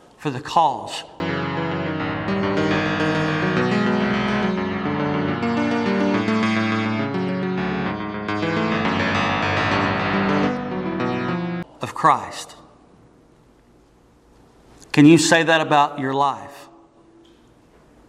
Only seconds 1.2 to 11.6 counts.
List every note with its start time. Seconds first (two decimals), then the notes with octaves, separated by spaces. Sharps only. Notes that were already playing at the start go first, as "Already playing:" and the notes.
Already playing: F#2 E3
1.29 C#3
1.43 C#3
1.57 E3
1.71 F#2
1.86 D#3
2.00 A1
2.14 A1
2.28 G3
2.43 G2
2.57 D#3
2.71 G1
2.85 G1
3.00 D#3
3.15 D#3
3.28 G1
3.42 F#3
3.57 B2
3.71 G#3
3.86 B2
4.00 C2
4.14 C2
4.28 G#3
4.43 F#3
4.57 F#2
4.71 G1
4.85 D3
5.00 D3
5.14 F#2
5.28 A#2
5.42 A#3
5.57 D4
5.71 A#3
5.86 G3
6.00 D4
6.14 A2
6.28 A3
6.43 A2
6.56 A2
6.72 A2
6.86 A2
6.99 C#3
7.14 F#3
7.29 F#3
7.43 F#3
7.57 D2
7.72 C#3
7.86 G#2
8.00 G#2
8.14 G#2
8.28 G#2
8.42 E3
8.56 A3
8.72 G1
8.85 F#2
8.99 G1
9.15 G1
9.29 G1
9.42 G1
9.57 A1
9.71 G2
9.86 G2
9.99 A1
10.13 G3
10.29 D3
10.43 B3
10.57 B3
10.71 F#3
10.86 E4
11.00 B2
11.13 E4
11.28 F3